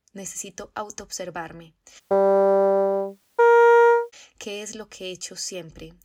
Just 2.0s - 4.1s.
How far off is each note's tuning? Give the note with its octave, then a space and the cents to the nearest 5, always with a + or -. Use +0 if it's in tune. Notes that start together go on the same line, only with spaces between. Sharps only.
G3 +0
A#4 +15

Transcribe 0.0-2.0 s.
Necesito autoobservarme.